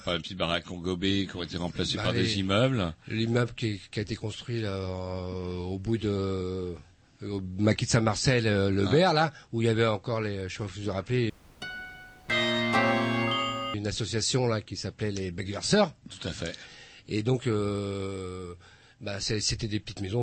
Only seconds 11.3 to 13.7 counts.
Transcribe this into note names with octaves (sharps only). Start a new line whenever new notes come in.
F#5
A#2 D#5 E5 G6 C7
A3 C4 G4 C#5
D#6 G7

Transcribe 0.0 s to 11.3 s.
a pas mal de petites baraques qui ont gobé, qui ont été remplacées Bah, par les- des immeubles. L'immeuble qui, qui a été construit là, euh, au bout de au maquis de Saint-Marcel, euh, le Ah. Vert, là, où il y avait encore les, je sais pas si vous vous rappelez,